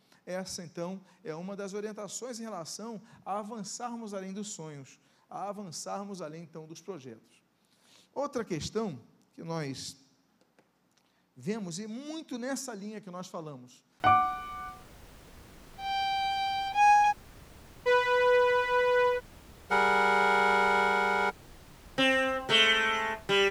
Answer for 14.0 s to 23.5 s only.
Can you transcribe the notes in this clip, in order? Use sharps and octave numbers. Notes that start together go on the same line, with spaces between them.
F#5 D6
G5
G#5
B4
G3 G#4 A#4 F#5
C4
G#3 A3
G3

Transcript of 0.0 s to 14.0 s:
Essa, então, é uma das orientações em relação a avançarmos além dos sonhos, a avançarmos além, então, dos projetos. Outra questão que nós vemos, e muito nessa linha que nós falamos,